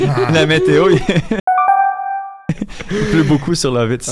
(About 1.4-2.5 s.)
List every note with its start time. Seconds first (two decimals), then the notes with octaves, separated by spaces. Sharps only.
1.47 F#5
1.58 D6
1.68 G5